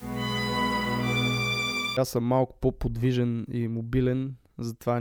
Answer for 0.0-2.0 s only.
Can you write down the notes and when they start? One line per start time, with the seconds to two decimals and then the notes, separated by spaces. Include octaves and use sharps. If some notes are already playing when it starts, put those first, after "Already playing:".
Already playing: B1 B2 G#3 B3
0.18 B5
1.03 D6